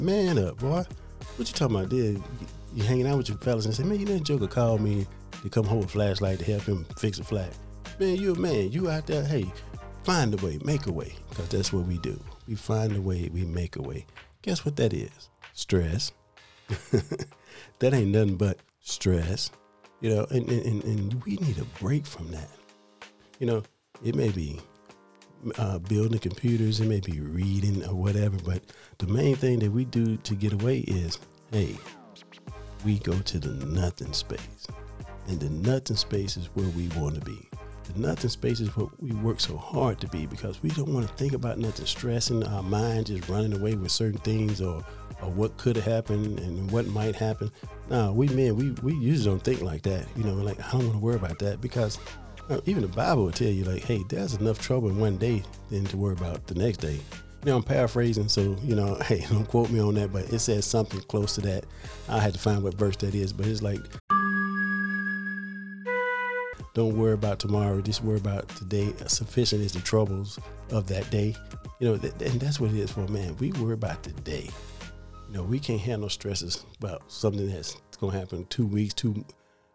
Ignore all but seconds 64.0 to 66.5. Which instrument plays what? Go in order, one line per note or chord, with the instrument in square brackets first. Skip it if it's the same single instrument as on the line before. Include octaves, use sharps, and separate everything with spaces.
[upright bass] G3 [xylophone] D6 [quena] G#6
[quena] B4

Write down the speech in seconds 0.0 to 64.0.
Man up, boy. What you talking about? There, you hanging out with your fellas and say, man, you didn't joker call me to come hold a flashlight to help him fix a flat. Man, you a man. You out there, hey, find a way, make a way, because that's what we do. We find a way, we make a way. Guess what that is? Stress. that ain't nothing but stress. You know, and, and, and we need a break from that. You know, it may be uh, building computers, it may be reading or whatever, but the main thing that we do to get away is hey, we go to the nothing space. And the nothing space is where we want to be. The nothing space is what we work so hard to be because we don't want to think about nothing, stressing our mind, just running away with certain things or, or what could have happened and what might happen. Nah, we men, we, we usually don't think like that. You know, like, I don't want to worry about that because uh, even the Bible will tell you, like, hey, there's enough trouble in one day than to worry about the next day know, I'm paraphrasing, so you know, hey, don't quote me on that, but it says something close to that. I had to find what verse that is, but it's like,